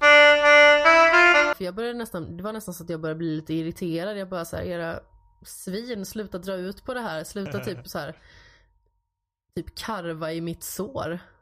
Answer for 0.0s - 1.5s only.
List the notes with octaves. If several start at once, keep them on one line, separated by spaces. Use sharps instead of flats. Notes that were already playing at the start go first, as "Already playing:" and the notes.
D4
D4
E4
F4
D4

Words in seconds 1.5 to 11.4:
För jag började nästan, det var nästan så att jag började bli lite irriterad. Jag bara så här, era svin, sluta dra ut på det här. Sluta typ så här, typ karva i mitt sår.